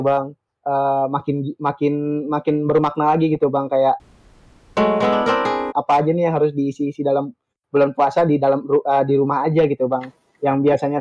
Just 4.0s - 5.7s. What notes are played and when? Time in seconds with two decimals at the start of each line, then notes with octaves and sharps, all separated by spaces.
4.77 F#3 G#3 A3
5.00 G#3 B3 E4
5.12 D4
5.26 C4 D4 A#4
5.45 G#4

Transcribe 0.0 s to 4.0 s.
Bang. Uh, makin makin makin bermakna lagi gitu Bang. Kayak